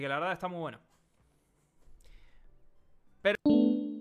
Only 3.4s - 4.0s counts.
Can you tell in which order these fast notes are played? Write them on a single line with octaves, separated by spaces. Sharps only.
D4 A3 B3